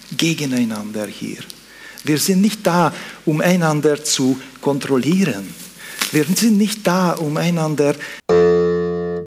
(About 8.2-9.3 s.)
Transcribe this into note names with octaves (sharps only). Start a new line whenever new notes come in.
F2